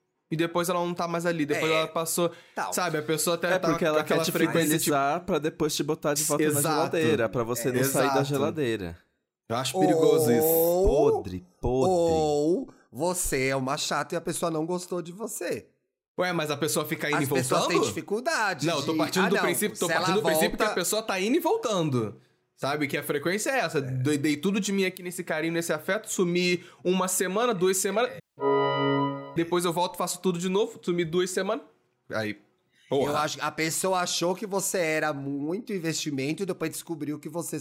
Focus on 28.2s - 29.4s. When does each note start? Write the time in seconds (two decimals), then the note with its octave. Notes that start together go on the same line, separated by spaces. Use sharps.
28.40 C#3 A#4 D#5 B5